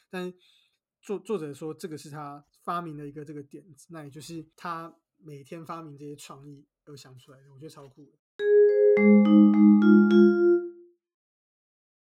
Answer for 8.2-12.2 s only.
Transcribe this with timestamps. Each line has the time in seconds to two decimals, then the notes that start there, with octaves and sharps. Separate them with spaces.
8.39 G#4
8.69 C5
8.97 G#3
9.25 D#4
9.54 G#3
9.82 F4
10.11 F4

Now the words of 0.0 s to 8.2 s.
但作作者说这个是他发明的一个这个点子，那也就是他每天发明这些创意，而有想出来的，我觉得超酷的。